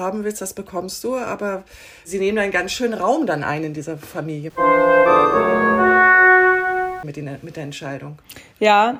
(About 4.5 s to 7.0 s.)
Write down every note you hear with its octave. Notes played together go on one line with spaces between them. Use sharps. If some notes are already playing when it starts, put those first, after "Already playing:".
E3 F3 D4 C5
E2 D3 F4 A4 D6 D#6
C#2 F#2 A3 C#5
F#4